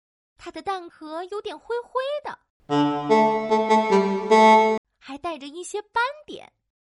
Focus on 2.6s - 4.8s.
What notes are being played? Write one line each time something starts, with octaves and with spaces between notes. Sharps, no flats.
D3
A3
A3
A3
G3
A3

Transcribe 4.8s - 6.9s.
还带着一些斑点。